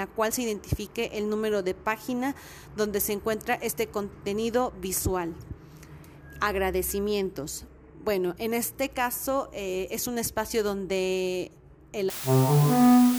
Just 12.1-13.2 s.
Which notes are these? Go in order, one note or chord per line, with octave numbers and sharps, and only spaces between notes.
C3
D3
B3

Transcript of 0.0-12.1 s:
la cual se identifique el número de página donde se encuentra este contenido visual. Agradecimientos. Bueno, en este caso eh, es un espacio donde el